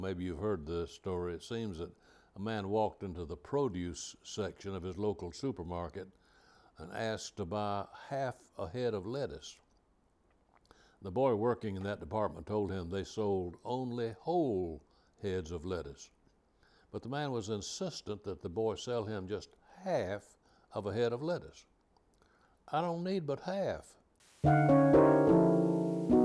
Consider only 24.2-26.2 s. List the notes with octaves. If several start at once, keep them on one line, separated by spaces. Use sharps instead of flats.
D3 D#4 F5 F#5
C#4 C#5
D#4 E4 G4 A#4 C5 C#5
F3 E4 A4
B3 D#4 F#4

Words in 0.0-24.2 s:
Maybe you've heard this story. It seems that a man walked into the produce section of his local supermarket and asked to buy half a head of lettuce. The boy working in that department told him they sold only whole heads of lettuce. But the man was insistent that the boy sell him just half of a head of lettuce. I don't need but half,